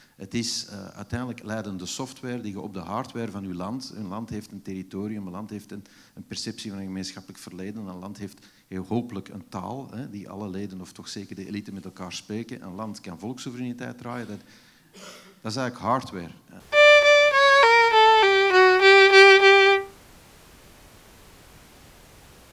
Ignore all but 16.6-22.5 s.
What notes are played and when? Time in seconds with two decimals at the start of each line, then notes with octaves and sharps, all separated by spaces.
16.74 D5
17.04 D5
17.33 C#5
17.63 A#4
17.93 A4
18.23 G4
18.52 F#4
18.82 G4
19.12 G4
19.42 G4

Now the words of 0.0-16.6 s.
Het is uh, uiteindelijk leidende software die je op de hardware van uw land... Een land heeft een territorium, een land heeft een, een perceptie van een gemeenschappelijk verleden. Een land heeft heel hopelijk een taal hè, die alle leden, of toch zeker de elite, met elkaar spreken. Een land kan volkssoevereiniteit draaien. Dat, dat is eigenlijk hardware.